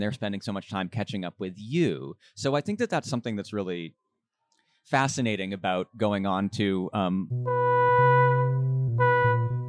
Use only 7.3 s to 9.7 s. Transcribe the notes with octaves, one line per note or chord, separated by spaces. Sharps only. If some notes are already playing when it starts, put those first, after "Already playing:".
Already playing: B2
B4
C3
A#2
B2 B4
A#2
B2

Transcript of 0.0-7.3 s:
they're spending so much time catching up with you. So i think that that's something that's really fascinating about going on to um,